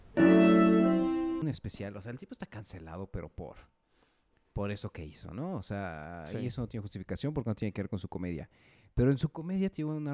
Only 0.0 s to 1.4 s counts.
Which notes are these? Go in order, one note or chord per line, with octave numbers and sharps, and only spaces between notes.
F#3 A3 C#4 D4 E4 E5
C4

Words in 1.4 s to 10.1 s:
un especial. O sea, el tipo está cancelado, pero por, por eso que hizo, ¿no? O sea, Sí. y eso no tiene justificación porque no tiene que ver con su comedia. Pero en su comedia tiene una